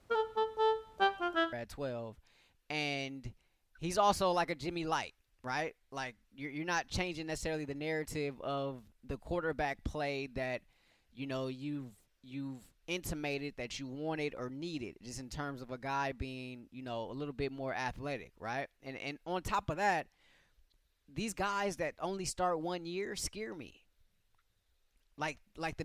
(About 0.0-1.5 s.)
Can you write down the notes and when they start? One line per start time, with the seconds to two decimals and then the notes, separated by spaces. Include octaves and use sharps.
0.10 A#4
0.15 A4
0.37 A4
0.58 A4
1.00 G4
1.21 F4
1.35 E4